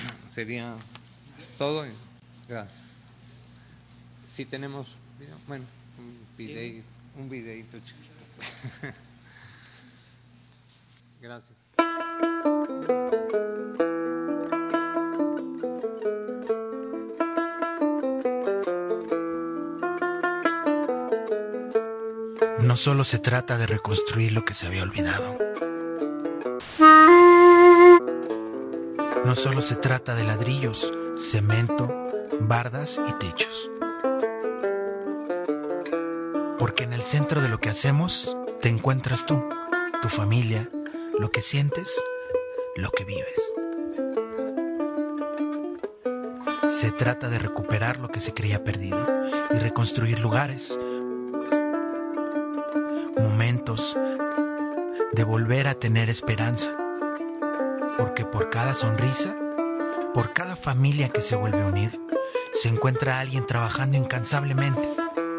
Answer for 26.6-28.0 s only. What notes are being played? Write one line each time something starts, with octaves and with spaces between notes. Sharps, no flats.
D#4
F4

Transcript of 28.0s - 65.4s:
No solo se trata de ladrillos, cemento, bardas y techos. Porque en el centro de lo que hacemos te encuentras tú, tu familia, lo que sientes, lo que vives. Se trata de recuperar lo que se creía perdido y reconstruir lugares, de volver a tener esperanza. Porque por cada sonrisa, por cada familia que se vuelve a unir, se encuentra alguien trabajando incansablemente,